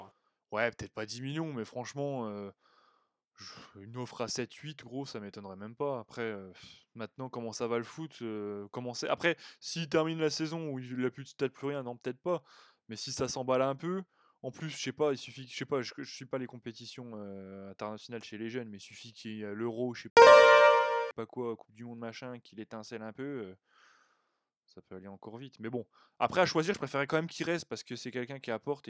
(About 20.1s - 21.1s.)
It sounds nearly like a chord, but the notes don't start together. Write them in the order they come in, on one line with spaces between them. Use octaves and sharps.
A#4 C5 D5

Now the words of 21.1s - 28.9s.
pas quoi, Coupe du Monde, machin, qu'il étincelle un peu. euh, ça peut aller encore vite. Mais bon, après, à choisir, je préférais quand même qu'il reste parce que c'est quelqu'un qui apporte